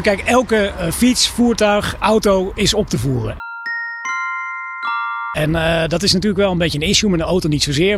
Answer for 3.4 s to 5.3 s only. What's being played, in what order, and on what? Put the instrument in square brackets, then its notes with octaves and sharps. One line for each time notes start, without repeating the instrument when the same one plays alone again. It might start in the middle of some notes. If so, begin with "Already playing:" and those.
Already playing: [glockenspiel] A#5 F6
A#6
C6 F6 C7
A#5 D6 F6